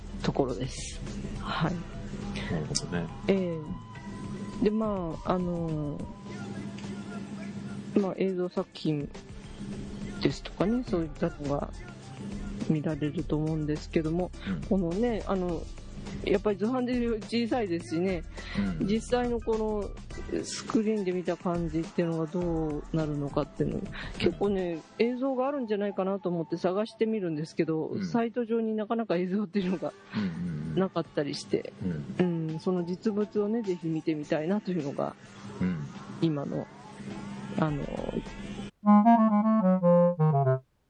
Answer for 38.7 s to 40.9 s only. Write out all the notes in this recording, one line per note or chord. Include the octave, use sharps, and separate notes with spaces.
G#3
A#3
A3
G#3
A3
F#3
F3
D#3
C#3
C3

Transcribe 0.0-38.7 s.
ところです。はい。なるほどね。ええで、まあ、あのーまあ、映像作品ですとかね、そういったのが見られると思うんですけども、うんこのね、あの、やっぱり図版で小さいですしね、うん。実際のこのスクリーンで見た感じっていうのがどうなるのかっていうの、結構ね、映像があるんじゃないかなと思って探してみるんですけど、うんサイト上になかなか映像っていうのがなかったりして、うん。うん、その実物をね、ぜひ見てみたいなというのが、うん。今の、あの、